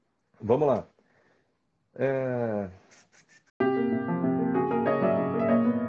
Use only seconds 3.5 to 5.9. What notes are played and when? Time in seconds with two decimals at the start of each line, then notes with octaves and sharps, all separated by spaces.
3.60 C3 G4
3.77 A#3
3.92 C3
4.08 F3
4.24 C3
4.39 A#3
4.54 C#3 F#4 G#4
4.71 A#3 G#4 A#4
4.86 C#3 C#5 D#5
5.02 F#3 D5 E5
5.18 C#3
5.34 A#3
5.39 E5
5.48 A#2 C#5 D#5
5.65 B3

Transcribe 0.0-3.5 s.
vamos lá. É,